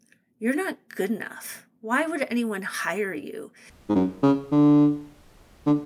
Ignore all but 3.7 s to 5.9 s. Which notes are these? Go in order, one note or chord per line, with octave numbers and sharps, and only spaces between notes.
G#2
F#2
C#3
D3
D3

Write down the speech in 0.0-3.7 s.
You're not good enough. Why would anyone hire you?